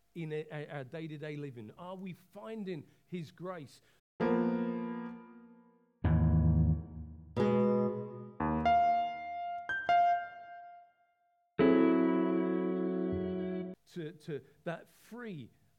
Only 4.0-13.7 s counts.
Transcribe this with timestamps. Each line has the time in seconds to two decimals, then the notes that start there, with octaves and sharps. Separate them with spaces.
4.20 F3 A#3 B3
6.04 D#2 G#2 E3
7.36 B2 G#3
8.40 D#2
8.66 F5
9.69 G6
9.89 F5
11.59 F#3 C4 E4 G#4 A4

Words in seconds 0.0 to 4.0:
in our day to day living? Are we finding His grace